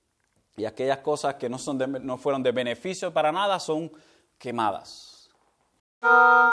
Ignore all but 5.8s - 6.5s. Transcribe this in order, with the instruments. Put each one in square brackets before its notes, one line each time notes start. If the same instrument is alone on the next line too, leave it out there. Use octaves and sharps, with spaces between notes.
[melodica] B3 A#4